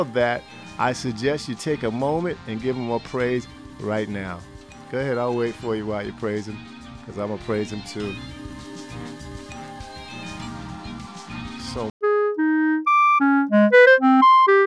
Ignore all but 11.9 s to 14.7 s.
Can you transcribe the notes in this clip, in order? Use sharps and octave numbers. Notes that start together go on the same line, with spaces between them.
G#4
D#4
D6
C#4
G#3
B4
C5
C4
C6
G4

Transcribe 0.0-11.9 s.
that, I suggest you take a moment and give him a praise right now. Go ahead, I'll wait for you while you praise him, because I'm going to praise him too. So